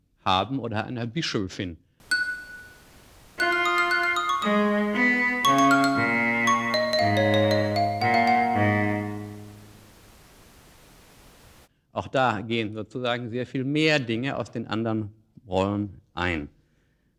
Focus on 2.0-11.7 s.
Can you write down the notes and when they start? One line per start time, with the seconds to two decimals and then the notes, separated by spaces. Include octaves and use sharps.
2.11 F#6
3.39 F4 F#6
3.52 F6
3.66 D#6
3.78 F6
3.91 F#6
4.03 F6
4.16 D#6
4.29 C#6
4.42 G#3 D#6
4.94 B3
5.45 C#3 C#6
5.58 C#6
5.71 F6
5.84 F6
5.96 A#2
6.47 C#6
6.74 D#5
6.93 D#5
6.99 G#2 F5
7.17 C#5
7.34 C#5
7.51 D#5
7.76 F5
8.02 A#2 F#5
8.14 F5
8.27 F#5
8.53 G#2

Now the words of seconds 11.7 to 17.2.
Auch da gehen sozusagen sehr viel mehr Dinge aus den anderen Rollen ein.